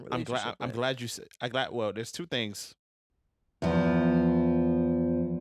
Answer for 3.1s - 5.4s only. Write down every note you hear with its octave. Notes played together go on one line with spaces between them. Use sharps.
E2 F3